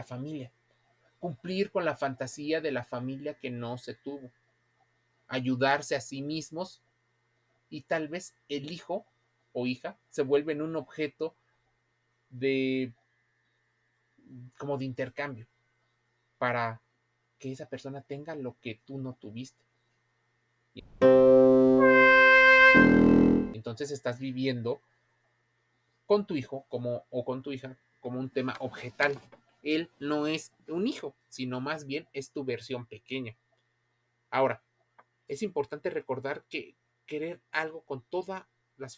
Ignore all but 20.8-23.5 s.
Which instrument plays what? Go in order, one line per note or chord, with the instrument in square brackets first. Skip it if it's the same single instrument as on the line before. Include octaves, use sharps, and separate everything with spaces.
[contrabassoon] C3 [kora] C4
[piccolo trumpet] C5
[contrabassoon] E1